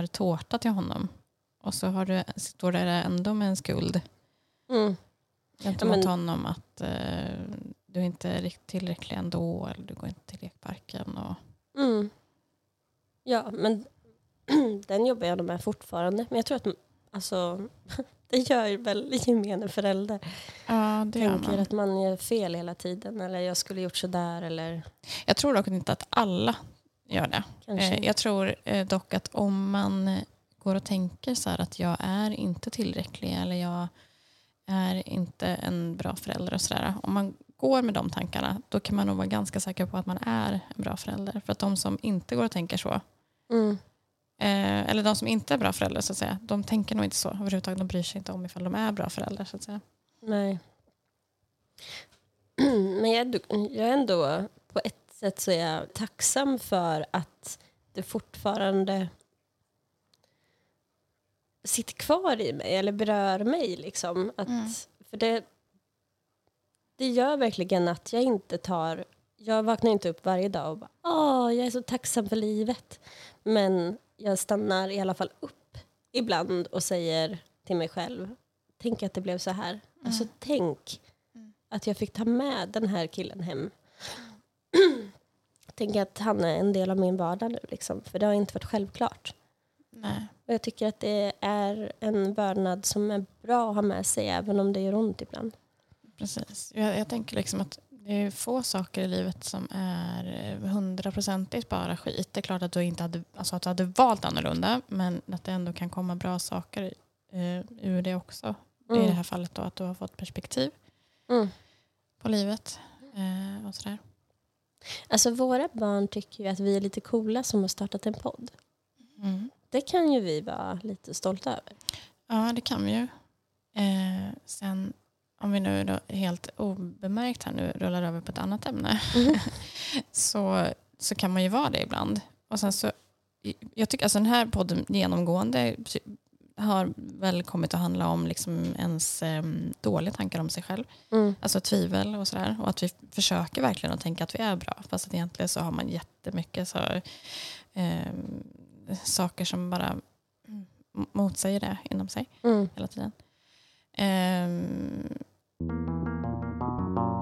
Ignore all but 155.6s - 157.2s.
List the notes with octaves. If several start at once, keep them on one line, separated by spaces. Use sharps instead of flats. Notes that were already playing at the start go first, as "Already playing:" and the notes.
Already playing: E2
A#3
E3
A#3
A#2
A#3
B2
F#2 F#3
A#2